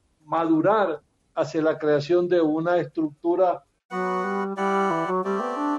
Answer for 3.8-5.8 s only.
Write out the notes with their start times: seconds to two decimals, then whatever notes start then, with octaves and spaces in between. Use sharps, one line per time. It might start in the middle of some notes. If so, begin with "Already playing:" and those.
3.91 F#3 B3 F#4 B4 F#5
4.23 G3
4.57 G3 E4 G4 D5 F#5
4.90 E3
5.06 F#3
5.24 G3 A3 C4 G4 D5
5.39 B3
5.56 D4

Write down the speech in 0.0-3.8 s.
madurar hacia la creación de una estructura